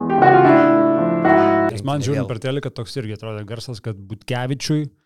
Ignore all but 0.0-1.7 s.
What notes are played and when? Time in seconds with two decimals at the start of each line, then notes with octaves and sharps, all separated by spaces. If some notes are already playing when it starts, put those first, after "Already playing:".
Already playing: E2 G#3
0.10 G4
0.18 C#3 F#4
0.33 F4
0.44 A2 D4 E4
0.71 A2
0.98 F3
1.24 G#2 E4 F#4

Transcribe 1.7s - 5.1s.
Nes man žiūrint per teliką toks irgi atrodo garsas, kad Butkevičiui,